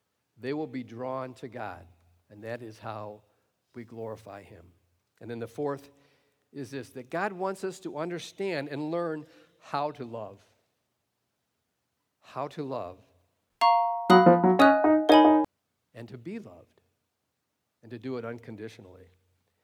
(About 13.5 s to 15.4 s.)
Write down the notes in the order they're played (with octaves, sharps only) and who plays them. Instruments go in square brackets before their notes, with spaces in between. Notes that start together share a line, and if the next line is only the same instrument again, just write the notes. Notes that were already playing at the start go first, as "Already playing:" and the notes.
[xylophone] F5 A#5 C#6
[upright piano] F#3 [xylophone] F5 B5 D#6 F#6
[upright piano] F3
F#3
[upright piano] C#4 [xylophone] D#5 G#5 D#6 F#6
[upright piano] D#4
[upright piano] D#4 [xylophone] A#4 C#5 G#5 B5
[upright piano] D#4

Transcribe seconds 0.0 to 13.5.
they will be drawn to God. And that is how we glorify Him. And then the fourth is this that God wants us to understand and learn how to love. How to love